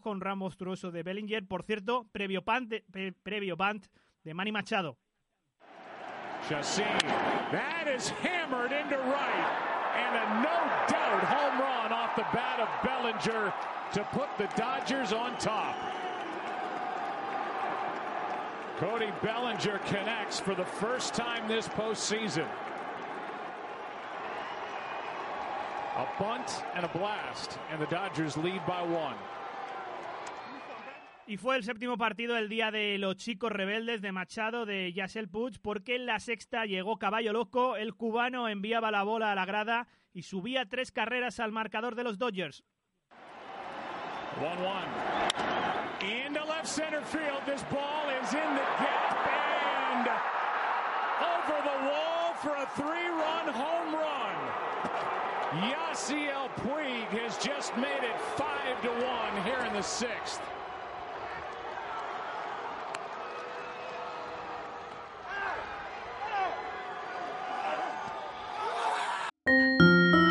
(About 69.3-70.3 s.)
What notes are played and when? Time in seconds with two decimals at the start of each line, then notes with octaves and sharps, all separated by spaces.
69.46 C4 A#6
69.80 F3 F6
70.13 E4 E6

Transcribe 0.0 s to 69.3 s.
home monstruoso de Bellinger. Por cierto, previo punt de, previo de Manny Machado. That is hammered into right. And a no doubt home run off the bat of Bellinger to put the Dodgers on top. Cody Bellinger connects for the first time this postseason. A bunt and a blast, and the Dodgers lead by one. Y fue el séptimo partido el día de los chicos rebeldes de Machado de Yasel Puig, porque en la sexta llegó caballo loco, el cubano enviaba la bola a la grada y subía tres carreras al marcador de los Dodgers. 1-1. Into left center field. This ball is in the gap and over the wall for a three-run home run. Yasiel Puig has just made it 5 to 1 here in the sixth.